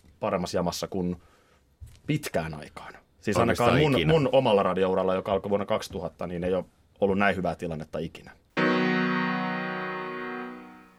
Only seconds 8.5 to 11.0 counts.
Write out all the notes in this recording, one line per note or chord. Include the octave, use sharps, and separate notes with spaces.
D#3 F#3 B3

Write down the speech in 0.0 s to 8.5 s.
paremmassa jamassa kuin pitkään aikaan. Siis ainakaan mun, ikinä. mun omalla radiouralla, joka alkoi vuonna 2000, niin ei ole ollut näin hyvää tilannetta ikinä.